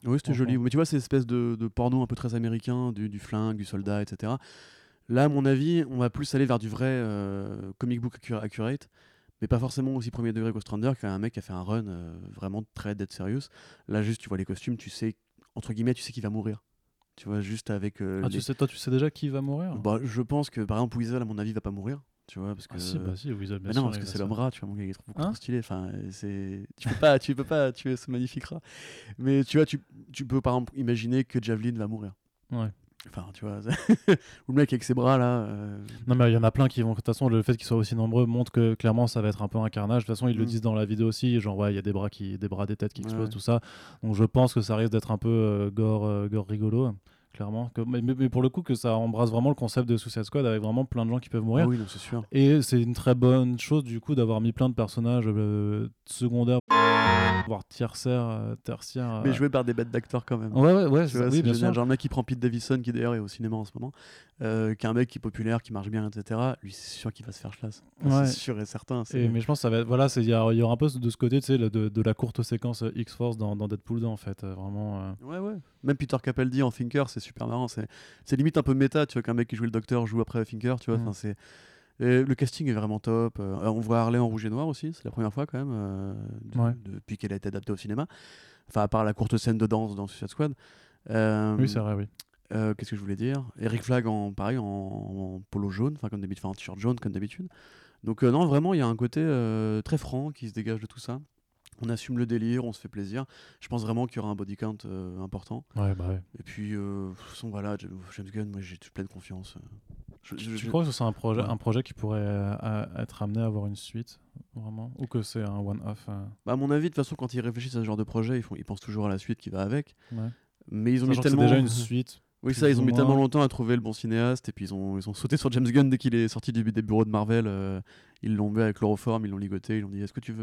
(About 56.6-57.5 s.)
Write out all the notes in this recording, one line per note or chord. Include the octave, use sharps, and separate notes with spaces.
A2 C#4 A#4 G#5 A5 C6 A6
F#2 A#5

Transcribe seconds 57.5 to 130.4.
voire tertiaires. euh, tertiaires Mais euh. joué par des bêtes d'acteurs quand même. Ouais, ouais, ouais, Tu vois, oui, bien sûr. Genre le mec qui prend Pete Davidson, qui d'ailleurs est au cinéma en ce moment, euh, qui est un mec qui est populaire, qui marche bien, etc. Lui, c'est sûr qu'il va se faire chlasse. Ouais. C'est sûr et certain. Et, mais je pense que ça va être, voilà, il y, y aura un peu de ce côté, tu sais, le- de, de la courte séquence euh, X-Force dans, dans Deadpool 2, en fait. euh, vraiment. Ouais, ouais. Même Peter Capaldi en Thinker, c'est super marrant. C'est limite un peu méta, tu vois, qu'un mec qui joue le docteur joue après Thinker, tu vois. Mm. Enfin, c'est. et le casting est vraiment top. Euh, on voit Harley en rouge et noir aussi, c'est la première fois quand même, euh, de- Ouais. depuis qu'elle a été adaptée au cinéma. Enfin, à part la courte scène de danse dans Suicide Squad. Euh, Oui, c'est vrai, oui. Qu'est-ce que je voulais dire? Eric Flag en pareil en, en polo jaune, enfin comme d'habitude, en t-shirt jaune comme d'habitude. Donc non, vraiment, il y a un côté très franc qui se dégage de tout ça. On assume le délire, on se fait plaisir. Je pense vraiment qu'il y aura un body count euh, important. Ouais, bah ouais. Et puis, euh, de toute façon, voilà, James Gunn, moi j'ai toute pleine confiance. euh. Je- je- Tu crois que c'est un projet, Ouais. un projet qui pourrait euh, être amené à avoir une suite, vraiment? Ou que c'est un one-off Bah, à mon avis, de toute façon, quand ils réfléchissent à ce genre de projet, ils, font, ils pensent toujours à la suite qui va avec. ouais. Mais ils ont mis tellement. déjà une suite. Oui, ça, ils ont mis tellement longtemps à trouver le bon cinéaste, et puis ils ont, ils ont sauté sur James Gunn dès qu'il est sorti du, des bureaux de Marvel. euh, ils l'ont mis avec chloroforme, ils l'ont ligoté, ils l'ont dit est-ce que tu veux